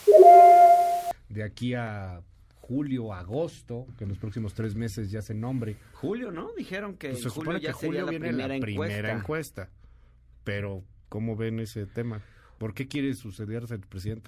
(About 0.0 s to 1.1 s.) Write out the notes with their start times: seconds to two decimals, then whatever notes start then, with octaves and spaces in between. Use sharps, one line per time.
0.07 G#4
0.12 D#5
0.18 F#4
0.23 F5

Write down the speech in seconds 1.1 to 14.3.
de aquí a julio, agosto, que en los próximos tres meses ya se nombre. Julio, ¿no? Dijeron que Pues en se julio supone ya que sería julio la viene primera, la primera encuesta. encuesta. Pero, ¿cómo ven ese tema? ¿Por qué quiere sucederse el presidente?